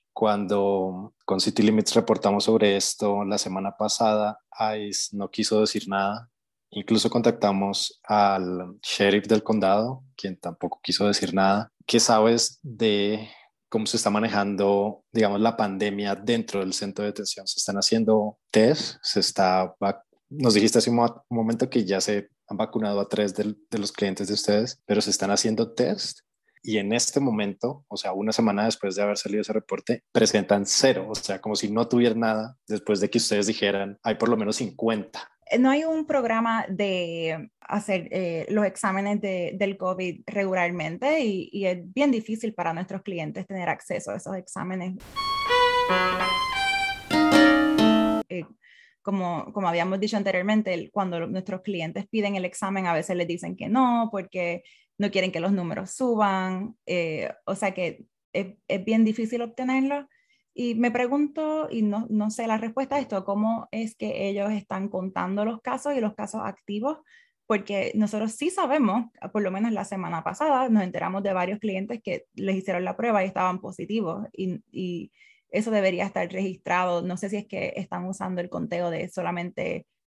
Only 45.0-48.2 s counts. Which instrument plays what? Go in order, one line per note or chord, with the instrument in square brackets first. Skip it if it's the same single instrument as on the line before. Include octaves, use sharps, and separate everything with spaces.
[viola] C#6
B4
F#3
C6
G5
[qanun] D#4 F5
C#4 D#4 D5
A3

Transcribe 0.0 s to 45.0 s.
Cuando con City Limits reportamos sobre esto la semana pasada, ICE no quiso decir nada. Incluso contactamos al sheriff del condado, quien tampoco quiso decir nada. ¿Qué sabes de cómo se está manejando, digamos, la pandemia dentro del centro de detención? ¿Se están haciendo test? ¿Se está nos dijiste hace un momento que ya se han vacunado a tres de, los clientes de ustedes, pero se están haciendo test y en este momento, o sea, una semana después de haber salido ese reporte, presentan cero, o sea, como si no tuvieran nada después de que ustedes dijeran, hay por lo menos 50. Eh, no hay un programa de hacer eh, los exámenes de, del COVID regularmente y, y, es bien difícil para nuestros clientes tener acceso a esos exámenes.